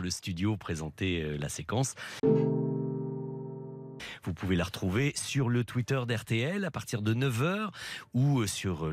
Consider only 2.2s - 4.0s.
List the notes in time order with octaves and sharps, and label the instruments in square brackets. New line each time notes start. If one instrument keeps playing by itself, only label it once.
[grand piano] C3 D#3 A3 [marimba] A4